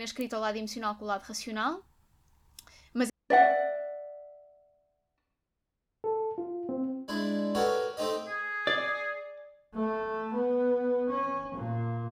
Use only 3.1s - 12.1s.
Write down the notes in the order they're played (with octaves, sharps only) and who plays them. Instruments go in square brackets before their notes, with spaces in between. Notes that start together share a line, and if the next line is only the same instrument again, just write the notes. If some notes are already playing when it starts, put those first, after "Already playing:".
[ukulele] D5 E5 F#5
[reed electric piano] A4
F4
C4
[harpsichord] G#3 D4 E4
B3 F#4 G4 A4 A#4 C#5
A3 C4 D#4 G4 D#5
[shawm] G#4
[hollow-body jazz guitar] D5
[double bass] A3
B3
C#4
A#2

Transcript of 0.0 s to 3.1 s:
escrita o lado emocional com o lado racional. Mas